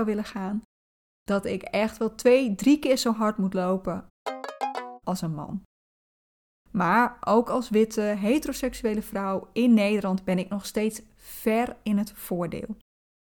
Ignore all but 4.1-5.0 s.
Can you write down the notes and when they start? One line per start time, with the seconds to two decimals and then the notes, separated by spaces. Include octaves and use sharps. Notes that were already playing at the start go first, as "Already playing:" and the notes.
4.26 C4 C5 D#5
4.44 C#5 D#5
4.61 C4 G#5
4.75 B3 F#4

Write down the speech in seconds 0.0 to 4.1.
willen gaan, dat ik echt wel twee, drie keer zo hard moet lopen